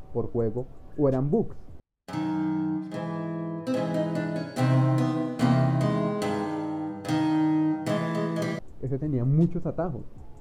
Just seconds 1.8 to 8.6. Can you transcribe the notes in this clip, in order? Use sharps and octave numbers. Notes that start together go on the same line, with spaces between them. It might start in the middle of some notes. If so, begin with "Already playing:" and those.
F#2 D#3
G#2 E3
C4
G#2 E3 C#4
D#4
D4
C#4
E2 C3 D#3 C4
B3
E2 C3 D#3 A#3
G#3
G2 D#3
G2 D#3
A2 E3 G#3
G#3
G#3
G3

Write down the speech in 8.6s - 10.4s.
Ese tenía muchos atajos